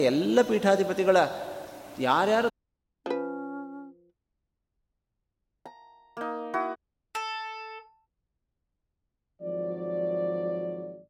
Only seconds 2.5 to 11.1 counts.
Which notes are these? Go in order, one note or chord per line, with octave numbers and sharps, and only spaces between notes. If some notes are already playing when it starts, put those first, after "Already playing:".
F3 C#4 B4
A#5
A#3 D#4
E4 F#4 D#6
A4
G#1 F3 F#3 D5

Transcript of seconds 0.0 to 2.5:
ಎಲ್ಲ ಪೀಠಾಧಿಪತಿಗಳ ಯಾರ್ಯಾರು